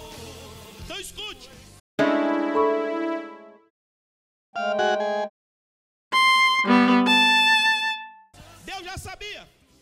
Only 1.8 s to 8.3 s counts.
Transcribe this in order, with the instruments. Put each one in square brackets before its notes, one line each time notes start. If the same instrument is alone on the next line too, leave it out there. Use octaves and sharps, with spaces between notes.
[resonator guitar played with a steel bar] G#3 A3 C#4 [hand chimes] D4 D5 E5 [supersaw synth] E4
[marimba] A4 B5 C#6
[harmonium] G#3 A3 G5 [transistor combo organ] F5
[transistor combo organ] F#4 G#4 F#5
G#4
[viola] C6
G3 B3
A5